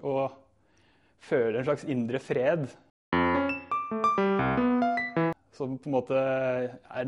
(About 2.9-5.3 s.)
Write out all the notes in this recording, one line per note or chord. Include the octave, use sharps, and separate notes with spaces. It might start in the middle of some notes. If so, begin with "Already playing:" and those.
F2
C#4
E7
D6
A3
D6
G3
C2
B3
F5
B6
E3